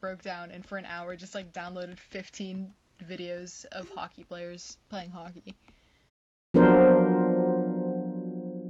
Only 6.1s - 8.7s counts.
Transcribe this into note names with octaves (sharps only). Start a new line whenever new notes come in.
F3 F#3 B3 D4 A#4 C5